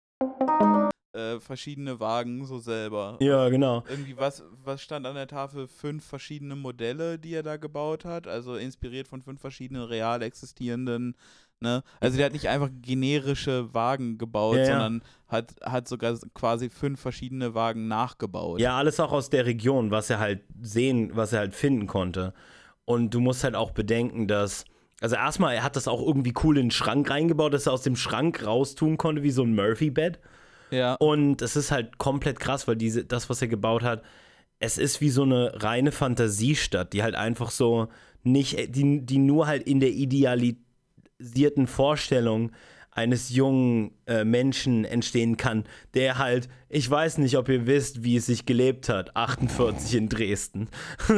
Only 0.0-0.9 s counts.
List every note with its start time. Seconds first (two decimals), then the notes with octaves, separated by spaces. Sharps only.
0.21 C4
0.41 C4
0.48 D#4
0.60 G#3 D#4
0.74 D4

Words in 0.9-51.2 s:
äh, verschiedene Wagen so selber. Ja, genau. Irgendwie, was, was stand an der Tafel? Fünf verschiedene Modelle, die er da gebaut hat, also inspiriert von fünf verschiedenen real existierenden, ne? Also der hat nicht einfach generische Wagen gebaut, Ja, ja. sondern hat, hat sogar quasi fünf verschiedene Wagen nachgebaut. Ja, alles auch aus der Region, was er halt sehen, was er halt finden konnte. Und du musst halt auch bedenken, dass. Also erstmal, er hat das auch irgendwie cool in den Schrank reingebaut, dass er aus dem Schrank raustun konnte, wie so ein Murphy-Bett. Ja. Und es ist halt komplett krass, weil diese, das, was er gebaut hat, es ist wie so eine reine Fantasiestadt, die halt einfach so nicht, die, die nur halt in der idealisierten Vorstellung eines jungen äh, Menschen entstehen kann, der halt, ich weiß nicht, ob ihr wisst, wie es sich gelebt hat, 48 in Dresden.